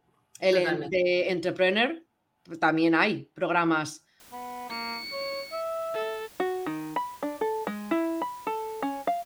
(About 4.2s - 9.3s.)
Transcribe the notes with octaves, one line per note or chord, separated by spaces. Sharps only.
B3
A#3 C#7
C#5
E5
A4
F#4
D#3
B5
D4
A4
G#3
E4
B5
A4
C#4
F5